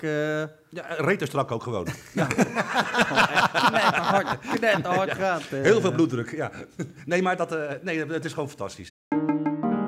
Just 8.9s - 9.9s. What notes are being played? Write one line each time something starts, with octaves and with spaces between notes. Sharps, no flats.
D#3 D4
D4
D4
G3 A#3
G#3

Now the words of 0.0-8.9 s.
eh ja reet strak ook gewoon. knetterhard, knetterhard gaat. eh. Heel veel bloeddruk, ja. Nee, maar dat, eh, nee, het is gewoon fantastisch.